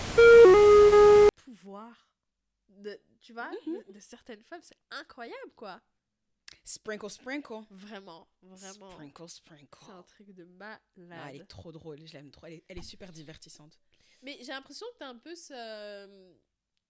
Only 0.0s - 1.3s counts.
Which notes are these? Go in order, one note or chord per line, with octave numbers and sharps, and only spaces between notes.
A#4
F#4
G#4
G#4